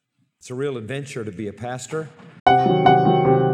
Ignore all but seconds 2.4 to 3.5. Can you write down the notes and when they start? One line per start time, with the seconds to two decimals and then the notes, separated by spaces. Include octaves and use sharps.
2.46 C3 F#5
2.66 D#3 F#3
2.85 C3 F#5
3.05 D#3 F#3
3.25 C3